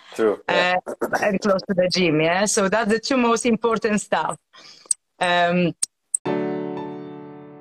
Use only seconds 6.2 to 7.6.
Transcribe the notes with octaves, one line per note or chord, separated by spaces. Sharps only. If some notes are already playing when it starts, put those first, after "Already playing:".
D3 F#3 A3 D4 A5
A5